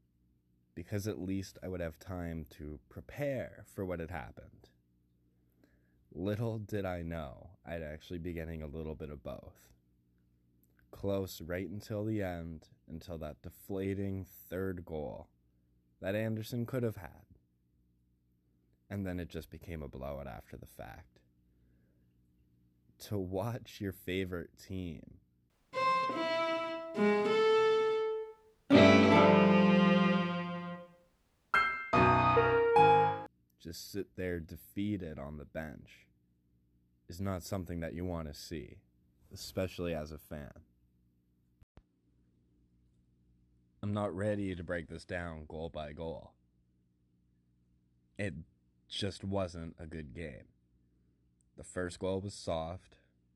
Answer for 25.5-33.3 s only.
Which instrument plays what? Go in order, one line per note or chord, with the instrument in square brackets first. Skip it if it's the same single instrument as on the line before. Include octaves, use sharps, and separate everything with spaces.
[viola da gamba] C5
E4
G#3
A4
[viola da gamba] G2 A3 E4 [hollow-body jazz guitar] C#4 D4
[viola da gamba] F3 [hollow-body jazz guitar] G3 A4
[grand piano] E6 G6 C7
[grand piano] B1 F#2 [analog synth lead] D#6
[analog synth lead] A#4
[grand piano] G#1 G#5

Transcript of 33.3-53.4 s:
just sit there defeated on the bench is not something that you want to see, especially as a fan. I'm not ready to break this down goal by goal. It just wasn't a good game. The first goal was soft.